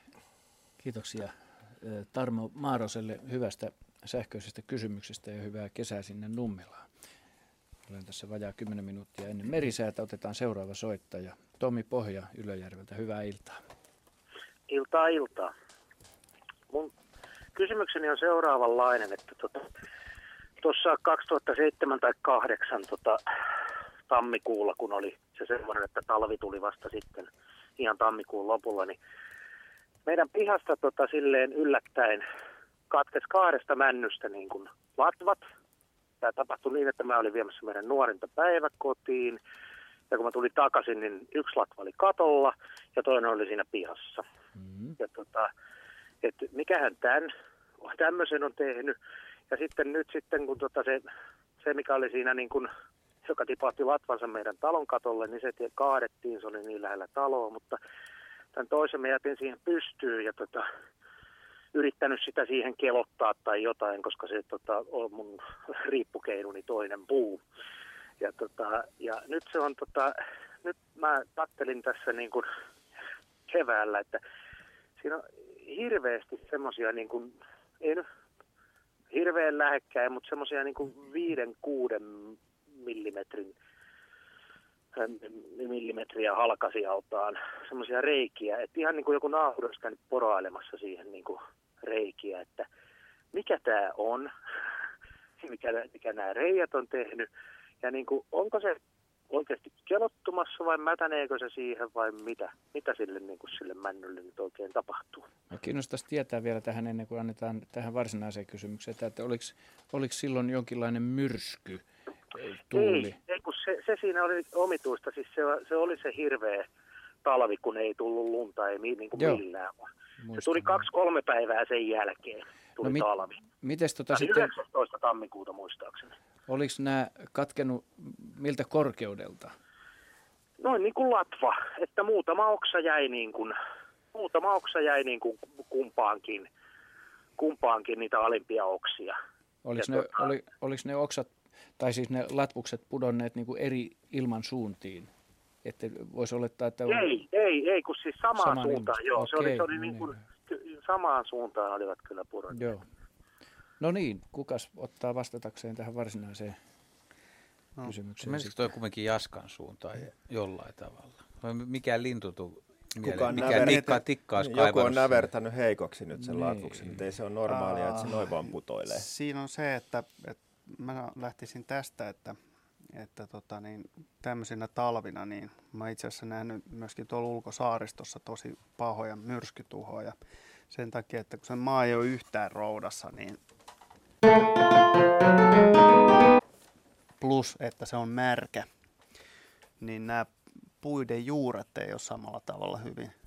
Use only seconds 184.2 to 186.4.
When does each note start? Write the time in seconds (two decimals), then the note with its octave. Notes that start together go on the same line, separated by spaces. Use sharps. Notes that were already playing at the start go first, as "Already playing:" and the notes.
184.23 A3
184.35 A3
184.56 F4
184.71 F4
184.94 F3
185.20 F#3
185.38 A4
185.52 G#3
185.74 D#4
185.88 B3
186.08 G4
186.20 B3